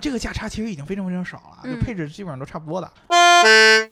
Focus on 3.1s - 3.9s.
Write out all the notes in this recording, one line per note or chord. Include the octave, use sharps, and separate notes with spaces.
F4
A3